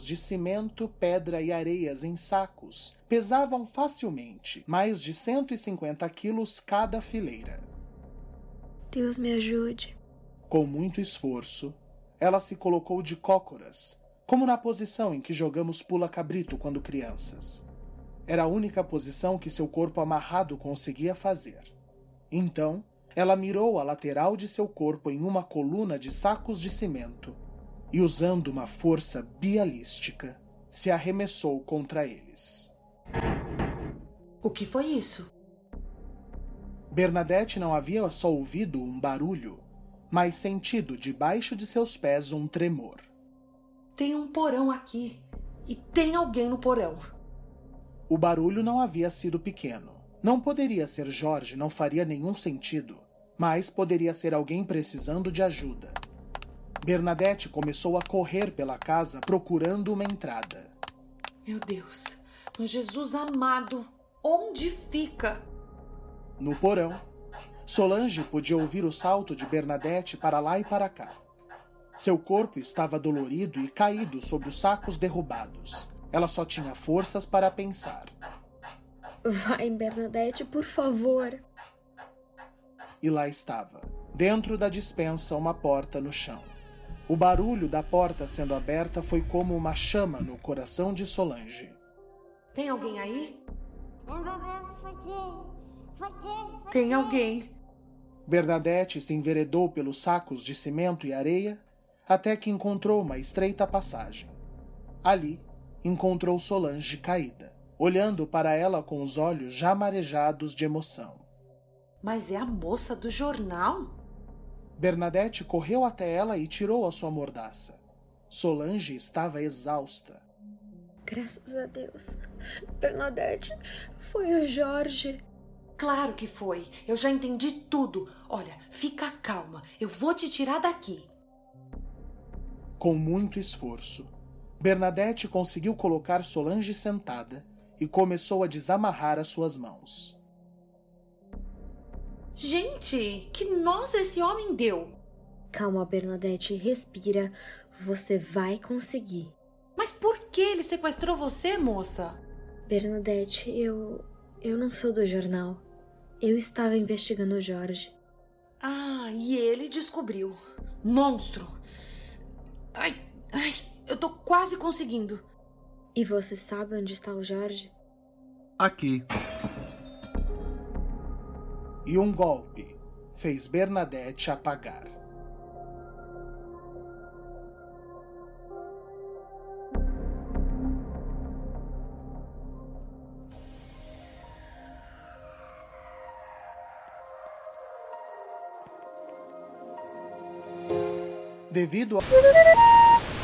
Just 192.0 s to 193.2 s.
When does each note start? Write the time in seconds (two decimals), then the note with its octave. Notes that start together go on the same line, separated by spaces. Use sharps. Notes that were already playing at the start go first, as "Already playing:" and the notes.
192.12 C5
192.23 C#5
192.34 E5
192.45 E5
192.55 A#5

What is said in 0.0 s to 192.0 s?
de cimento, pedra e areias em sacos pesavam facilmente mais de 150 quilos cada fileira. Deus me ajude. Com muito esforço, ela se colocou de cócoras, como na posição em que jogamos pula-cabrito quando crianças. Era a única posição que seu corpo amarrado conseguia fazer. Então, ela mirou a lateral de seu corpo em uma coluna de sacos de cimento e, usando uma força bialística, se arremessou contra eles. O que foi isso? Bernadette não havia só ouvido um barulho, mas sentido debaixo de seus pés um tremor. Tem um porão aqui. E tem alguém no porão. O barulho não havia sido pequeno. Não poderia ser Jorge, não faria nenhum sentido. Mas poderia ser alguém precisando de ajuda. Bernadette começou a correr pela casa procurando uma entrada. Meu Deus, meu Jesus amado, onde fica? No porão, Solange podia ouvir o salto de Bernadette para lá e para cá. Seu corpo estava dolorido e caído sobre os sacos derrubados. Ela só tinha forças para pensar. Vai, Bernadette, por favor. E lá estava, dentro da dispensa, uma porta no chão. O barulho da porta sendo aberta foi como uma chama no coração de Solange. Tem alguém aí? Tem alguém. Bernadette se enveredou pelos sacos de cimento e areia até que encontrou uma estreita passagem. Ali, encontrou Solange caída, olhando para ela com os olhos já marejados de emoção. Mas é a moça do jornal? Bernadette correu até ela e tirou a sua mordaça. Solange estava exausta. Graças a Deus. Bernadette, foi o Jorge. Claro que foi. Eu já entendi tudo. Olha, fica calma. Eu vou te tirar daqui. Com muito esforço, Bernadette conseguiu colocar Solange sentada e começou a desamarrar as suas mãos. Gente, que nós esse homem deu! Calma, Bernadette, respira. Você vai conseguir. Mas por que ele sequestrou você, moça? Bernadette, eu. Eu não sou do jornal. Eu estava investigando o Jorge. Ah, e ele descobriu. Monstro! Ai, ai, eu tô quase conseguindo. E você sabe onde está o Jorge? Aqui. E um golpe fez Bernadette apagar. Devido